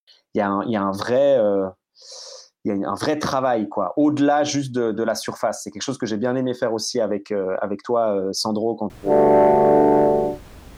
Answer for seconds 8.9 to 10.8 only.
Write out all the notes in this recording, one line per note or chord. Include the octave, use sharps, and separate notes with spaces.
G2 D3 A3 D4 F#4